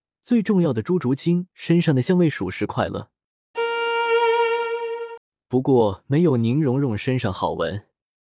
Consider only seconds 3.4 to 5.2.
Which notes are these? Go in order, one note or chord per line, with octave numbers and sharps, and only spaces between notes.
A#4